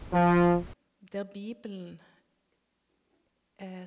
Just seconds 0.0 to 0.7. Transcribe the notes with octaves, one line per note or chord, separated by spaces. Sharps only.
F3